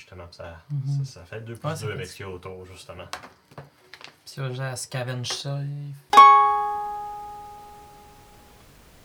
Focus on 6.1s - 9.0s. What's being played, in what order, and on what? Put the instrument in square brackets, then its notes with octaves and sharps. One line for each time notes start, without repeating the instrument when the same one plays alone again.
[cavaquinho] G#4 C#6